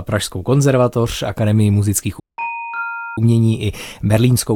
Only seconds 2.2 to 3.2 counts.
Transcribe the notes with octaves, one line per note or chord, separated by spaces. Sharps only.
A#5 D#7
F6